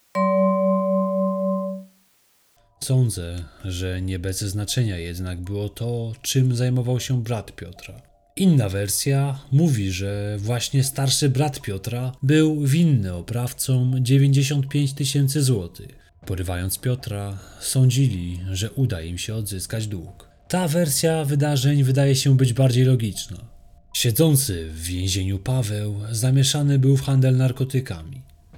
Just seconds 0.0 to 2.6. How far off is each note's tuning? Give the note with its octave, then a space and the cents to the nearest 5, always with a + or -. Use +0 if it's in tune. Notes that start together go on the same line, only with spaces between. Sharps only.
F#3 +45 D5 -40 C6 +0